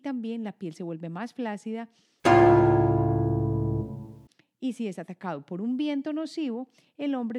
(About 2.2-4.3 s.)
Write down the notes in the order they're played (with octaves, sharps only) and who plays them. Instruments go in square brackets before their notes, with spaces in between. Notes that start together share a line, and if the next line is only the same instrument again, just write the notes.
[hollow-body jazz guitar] C#2 A2 F4 F5